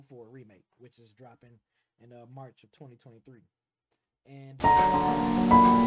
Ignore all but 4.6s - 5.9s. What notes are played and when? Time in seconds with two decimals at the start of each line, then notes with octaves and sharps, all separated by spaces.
4.63 D3 A#5
4.78 F#3
4.93 D3
5.08 A#3
5.22 F#3
5.37 F#3
5.51 A#2 B5
5.66 G3